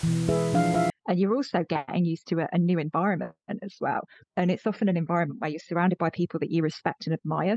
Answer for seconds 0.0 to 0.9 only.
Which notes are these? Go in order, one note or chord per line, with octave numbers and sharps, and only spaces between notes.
B2 E3
G#3 E4 G#4 B4 E5
F3 D4 F5
F4 E5 F5